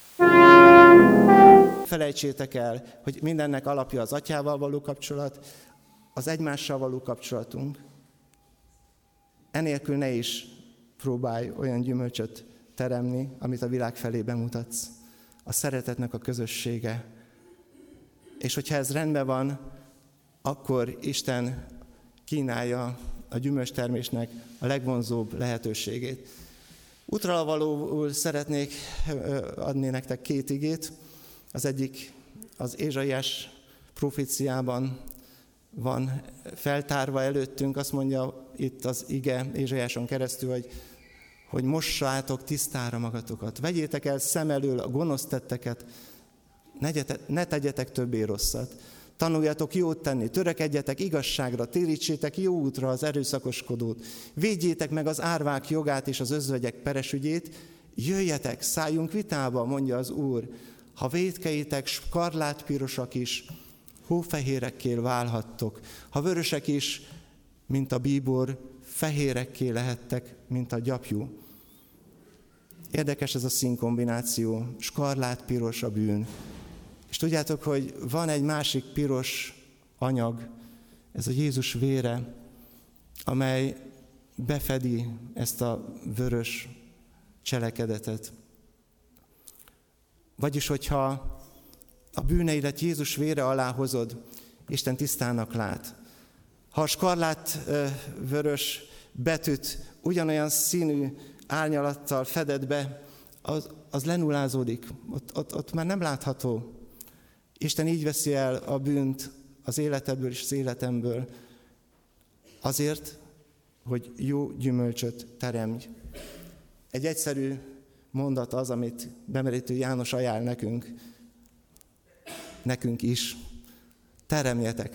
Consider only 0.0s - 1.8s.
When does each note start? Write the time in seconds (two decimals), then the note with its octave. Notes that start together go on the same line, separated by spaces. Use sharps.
0.20 G#1 F#2 C#3 F4
0.91 C2 C3 F3 G#3 B3
1.26 G4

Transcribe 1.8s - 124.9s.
felejtsétek el, hogy mindennek alapja az atyával való kapcsolat, az egymással való kapcsolatunk. Enélkül ne is próbálj olyan gyümölcsöt teremni, amit a világ felé bemutatsz. A szeretetnek a közössége. És hogyha ez rendben van, akkor Isten kínálja a gyümölcstermésnek a legvonzóbb lehetőségét. Útra valóul szeretnék adni nektek két igét. Az egyik az Ézsaiás proféciában van feltárva előttünk, azt mondja itt az ige Ézsaiáson keresztül, hogy, hogy mossátok tisztára magatokat, vegyétek el szem elől a gonosz tetteket, ne tegyetek többé rosszat. Tanuljatok jót tenni, törekedjetek igazságra, térítsétek jó útra az erőszakoskodót, védjétek meg az árvák jogát és az özvegyek peresügyét, jöjjetek, szálljunk vitába, mondja az Úr, ha védkeitek skarlátpirosak is, hófehérekké válhattok, ha vörösek is, mint a bíbor, fehérekké lehettek, mint a gyapjú. Érdekes ez a színkombináció, skarlát-piros a bűn, és tudjátok, hogy van egy másik piros anyag, ez a Jézus vére, amely befedi ezt a vörös cselekedetet. Vagyis, hogyha a bűneidet Jézus vére alá hozod, Isten tisztának lát. Ha a skarlát vörös betűt ugyanolyan színű árnyalattal feded be, az, az lenulázódik, ott, ott, ott már nem látható. Isten így veszi el a bűnt az életedből és az életemből, azért, hogy jó gyümölcsöt teremj. Egy egyszerű mondat az, amit bemerítő János ajánl nekünk, nekünk is. Teremjetek